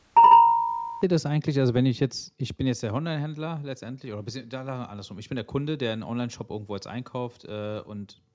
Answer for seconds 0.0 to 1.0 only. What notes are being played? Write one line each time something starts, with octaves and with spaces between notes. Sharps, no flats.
A#5
B5
A#5